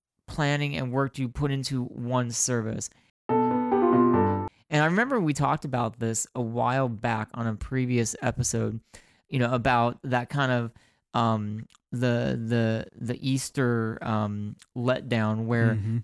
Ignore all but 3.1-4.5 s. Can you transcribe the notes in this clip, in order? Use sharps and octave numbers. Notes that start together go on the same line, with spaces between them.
B2 A4
B3
B3 G4
F4
B2 F4
G2 A4